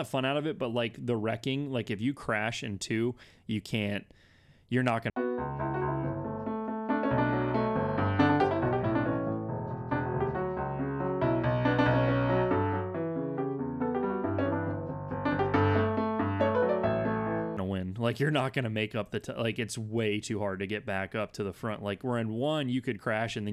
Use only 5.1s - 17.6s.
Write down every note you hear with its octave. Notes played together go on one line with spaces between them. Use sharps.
B3 F#4
C#2
C#2 E4
F#4
C#2
E4
G1
A3
A3
A3
A3 D4
C#4
B1
D4
F#3
A3
G1
G2
D3 D4
D4
G1 G4
E4
B1 F#4
G4
A2 E4
D4
E3 C#4
A2
E1
E1
E1 D4
F#4
D2
G4
F#3 F#4
C#2
C#3
F#3
B1 E4
B1
B3 D4
D4
B1
C#4
C#4
F#3
G2 A4
F#3
E3
C#3
C#3 G4
E2
B3 A4
G4
G3
F#4
G2 E4
C#4
E3
D4
G1
G1
G1
D4
G1
G4
G2 A4
A3
A3
G2
A3 C#5
B4
F#3
D5
A1 E5
A3
E3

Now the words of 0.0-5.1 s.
fun out of it, but like the wrecking, like if you crash in two, you can't you're not going